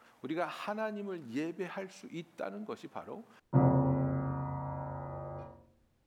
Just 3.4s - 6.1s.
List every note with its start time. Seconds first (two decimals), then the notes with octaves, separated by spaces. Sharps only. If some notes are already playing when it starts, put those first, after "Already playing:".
3.53 F#1 C2 F2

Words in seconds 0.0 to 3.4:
우리가 하나님을 예배할 수 있다는 것이 바로